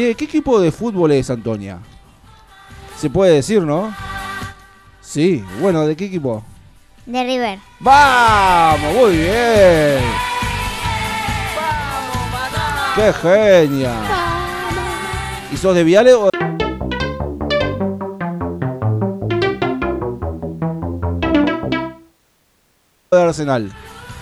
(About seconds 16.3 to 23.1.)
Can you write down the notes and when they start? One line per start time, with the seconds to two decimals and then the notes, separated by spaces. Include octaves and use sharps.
16.33 F4
16.40 E3 G4
16.60 C2 A4
16.81 C2
16.91 B4
17.00 D2 C5
17.20 D2
17.41 D2
17.50 D5
17.60 G1 C5
17.80 G3
18.01 G3
18.21 F3
18.41 F2
18.62 C3
18.82 A2
19.01 G3
19.21 A1
19.30 F4
19.42 C2 G4
19.62 C3 F4
19.82 C2 F4
20.01 B2
20.22 E2
20.43 E2
20.62 E3
20.82 F2
21.02 F2
21.22 C2 E4
21.35 D4
21.43 B2 E4
21.63 C2
21.72 E4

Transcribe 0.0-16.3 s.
de qué equipo de fútbol es Antonia? Se puede decir, ¿no? Sí, bueno, ¿de qué equipo? De River. ¡Vamos! Muy bien. ¡Qué genia! ¿Y sos de Viale o